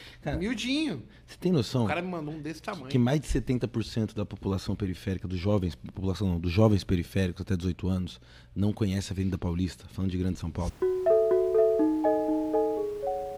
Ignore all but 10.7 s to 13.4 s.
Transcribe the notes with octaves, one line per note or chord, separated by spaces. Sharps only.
F#4
A4 E5
F#4
A4 E5
D#4
A4 D#5 G#5
D#4
A4 D#5 G#5
G#4
C#5 F#5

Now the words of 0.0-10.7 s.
Cara, miudinho. Você tem noção O cara me mandou um desse tamanho. que mais de 70% da população periférica, dos jovens, população não, dos jovens periféricos até 18 anos, não conhece a Avenida Paulista, falando de Grande São Paulo.